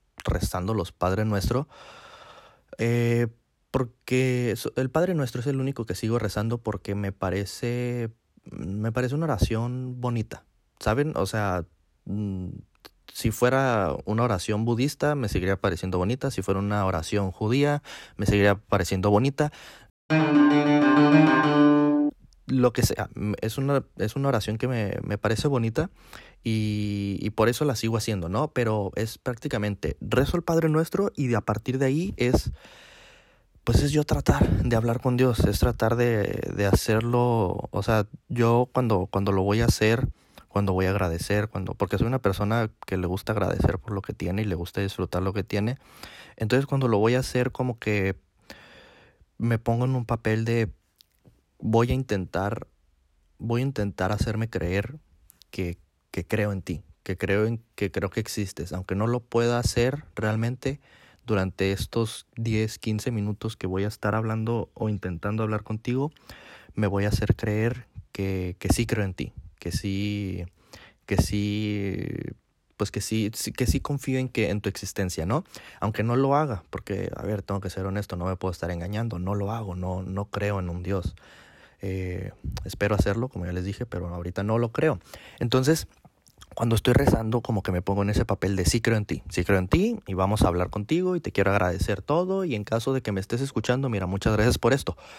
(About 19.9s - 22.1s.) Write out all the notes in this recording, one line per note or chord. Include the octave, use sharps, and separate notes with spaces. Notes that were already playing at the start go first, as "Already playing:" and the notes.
D#3
D3
C3
D3
D3
C3
D3
D#3
C3
D3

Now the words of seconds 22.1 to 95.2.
lo que sea. Es una, es una oración que me, me parece bonita y, y, por eso la sigo haciendo, ¿no? Pero es prácticamente rezo el Padre Nuestro y a partir de ahí es, pues es yo tratar de hablar con Dios, es tratar de, de hacerlo, o sea, yo cuando, cuando lo voy a hacer, cuando voy a agradecer, cuando, porque soy una persona que le gusta agradecer por lo que tiene y le gusta disfrutar lo que tiene, entonces cuando lo voy a hacer como que me pongo en un papel de voy a intentar, voy a intentar hacerme creer que, que creo en ti, que creo en que creo que existes, aunque no lo pueda hacer realmente durante estos 10, 15 minutos que voy a estar hablando o intentando hablar contigo, me voy a hacer creer que, que sí creo en ti, que sí, que sí, pues que sí, que sí confío en que en tu existencia, ¿no? Aunque no lo haga, porque, a ver, tengo que ser honesto, no me puedo estar engañando, no lo hago, no, no creo en un Dios. Eh, espero hacerlo, como ya les dije, pero ahorita no lo creo. Entonces, cuando estoy rezando, como que me pongo en ese papel de sí creo en ti, sí creo en ti y vamos a hablar contigo y te quiero agradecer todo y en caso de que me estés escuchando, mira, muchas gracias por esto.